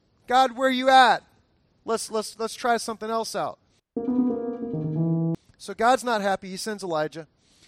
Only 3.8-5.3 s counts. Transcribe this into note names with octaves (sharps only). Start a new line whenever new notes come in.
A#3
B3
B3
A#3
A#3
D#3
D#3
E3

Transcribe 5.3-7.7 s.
So God's not happy. He sends Elijah.